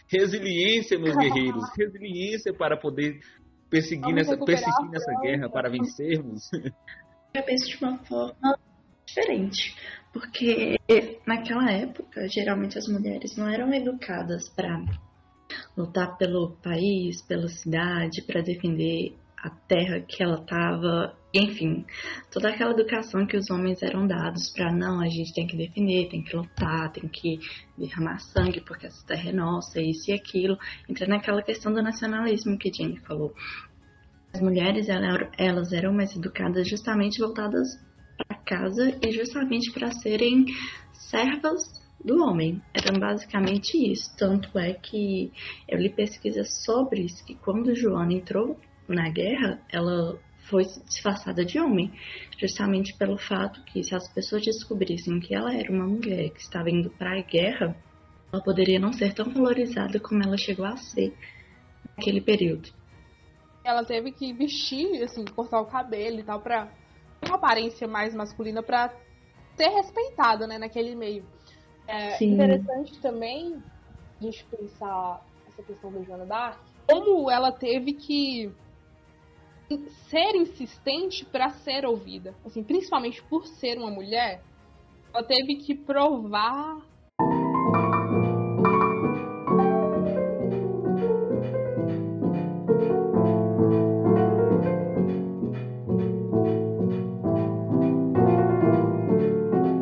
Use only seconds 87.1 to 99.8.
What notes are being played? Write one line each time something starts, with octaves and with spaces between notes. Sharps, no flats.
C3 E3 G3 A#3 A5
A#5
B5
C6
A2 F3 A#3
D6
C#6
D6
A#2 F3 G#3 B3
C#3 F#3 A3
D6
C#6
D6
D#3 G#3 B3
C#3 F#3 A3 C#6
G5
E5
D#5
D#3 F#3 A3 D#5
D5
C5
G#4
B2 F#3 A#3 G4
G4
F#4
F4
D#3 F#3 B3 F#4
A#4
A4
B4
B2 G#3 B3 C5
C5
B4
A2 E3 G3
D3 F3 G#3 B3
C#3 F3 A3 A#4
F#4
A2 F3 A3
A2 E3 A3
A2 F#3 A3 F4
F#4
G#4
A#4
D3 F3 G#3 B3 B4
C5
B4
C#3 F#3 A#3 G#4
B2 G#3 B3
A#2 F#3 A3
A2 E3 A3 F#4
B2 F#3 A#3
A2 E3 G3
C3 E3 G3 B3
A#2 F3 A#3 F#4
F4
F#4
F4
A2 E3 G3 A#3 F4
D3 F#3 A3
C3 F3 G#3 F#4
G#4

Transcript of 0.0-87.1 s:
Resiliência, meus guerreiros. Resiliência para poder perseguir nessa, persistir nessa guerra, para vencermos. Eu penso de uma forma diferente. Porque naquela época, geralmente as mulheres não eram educadas para lutar pelo país, pela cidade, para defender a terra que ela estava, enfim, toda aquela educação que os homens eram dados para não, a gente tem que defender, tem que lutar, tem que derramar sangue porque essa terra é nossa, isso e aquilo, entra naquela questão do nacionalismo que Jenny falou. As mulheres elas eram mais educadas justamente voltadas para casa e justamente para serem servas do homem. Era basicamente isso. Tanto é que eu li pesquisas sobre isso, que quando Joana entrou na guerra, ela foi disfarçada de homem, justamente pelo fato que se as pessoas descobrissem que ela era uma mulher que estava indo para a guerra, ela poderia não ser tão valorizada como ela chegou a ser naquele período. Ela teve que vestir, assim, cortar o cabelo e tal, ter uma aparência mais masculina pra ser respeitada, né, naquele meio. É Sim. interessante também a gente pensar essa questão da Joana Dark, como ela teve que ser insistente para ser ouvida. Assim, principalmente por ser uma mulher, ela teve que provar.